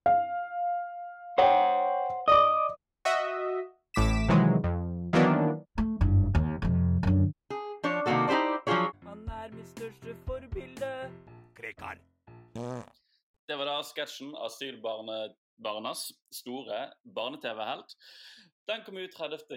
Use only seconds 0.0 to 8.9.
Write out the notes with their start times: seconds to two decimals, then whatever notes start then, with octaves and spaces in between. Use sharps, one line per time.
0.06 F5
1.38 C5 C#5 F#5 G5
2.28 D5 D#5 D6
3.05 F#4 D#5 E5
3.94 A1 A2 D6 B6 E7
4.29 C3 D#3 E3 F#3 G#3
4.64 F2
5.13 D#3 E3 F#3 A#3 B3 D4
5.78 A3
6.01 F#1 G2
6.35 D#2
6.62 F2 C3
7.03 F#2 D3
7.50 G#4
7.83 F3 D4 C#5
8.06 C3 D#3 E3 A#3 F#4 A4
8.28 D#4 E4 G4 C5 D5
8.67 F3 F#3 D4 F4 G#4 C#5